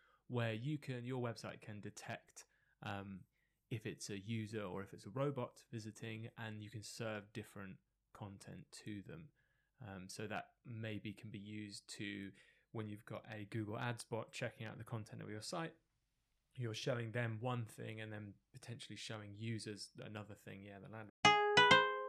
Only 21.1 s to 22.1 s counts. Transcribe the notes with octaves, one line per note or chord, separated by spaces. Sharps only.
G#4
B4
C5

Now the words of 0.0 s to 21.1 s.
where you can your website can detect um, if it's a user or if it's a robot visiting, and you can serve different content to them. Um, so that maybe can be used to when you've got a Google Ads bot checking out the content of your site, you're showing them one thing and then potentially showing users another thing, yeah, that land